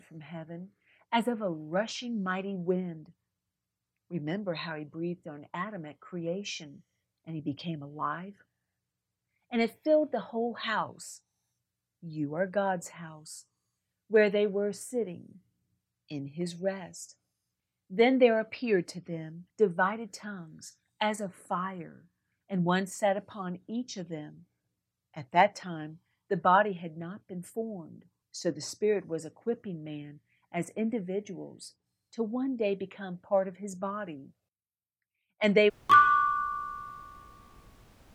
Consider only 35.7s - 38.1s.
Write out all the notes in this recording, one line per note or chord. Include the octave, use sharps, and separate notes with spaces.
C#6 D6 F#6